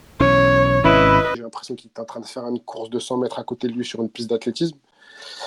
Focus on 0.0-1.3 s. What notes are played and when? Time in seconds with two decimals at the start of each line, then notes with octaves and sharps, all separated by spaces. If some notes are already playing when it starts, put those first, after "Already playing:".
0.20 B1 E3 C#4 C#5
0.84 G#1 C3 C#4 E4 B4 D#5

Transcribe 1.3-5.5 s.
J'ai l'impression qu'il est en train de faire une course de 100 mètres à côté de lui sur une piste d'athlétisme.